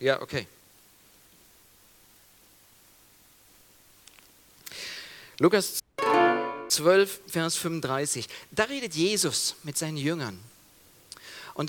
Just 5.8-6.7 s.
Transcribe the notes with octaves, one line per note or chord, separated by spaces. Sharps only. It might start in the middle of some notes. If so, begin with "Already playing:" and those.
B3 D4 F4 A4 C#5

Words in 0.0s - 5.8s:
ja, okay. Lukas